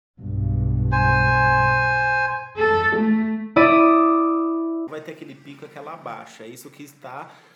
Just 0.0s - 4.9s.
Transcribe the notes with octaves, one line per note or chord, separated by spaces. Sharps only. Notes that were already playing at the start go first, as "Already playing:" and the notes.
B1 G2
C5 G#5
A4
A3
E4 D5 D#6